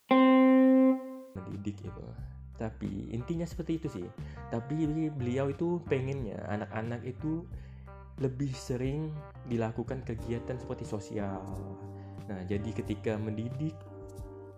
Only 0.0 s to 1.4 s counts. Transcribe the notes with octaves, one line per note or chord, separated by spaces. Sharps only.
C4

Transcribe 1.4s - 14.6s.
mendidik itu. Tapi intinya seperti itu sih. Tapi beliau itu pengennya anak-anak itu lebih sering dilakukan kegiatan seperti sosial. Nah, jadi ketika mendidik